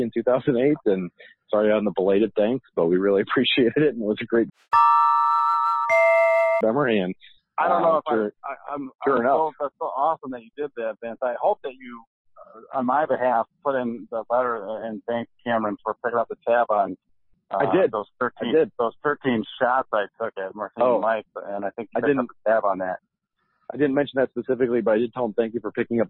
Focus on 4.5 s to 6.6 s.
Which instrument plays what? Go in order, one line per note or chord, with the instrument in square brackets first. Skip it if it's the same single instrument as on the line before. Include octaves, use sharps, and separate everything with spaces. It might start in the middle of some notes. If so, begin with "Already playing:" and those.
[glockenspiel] A#5 D6 A6 [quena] E6
[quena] E5 [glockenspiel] C7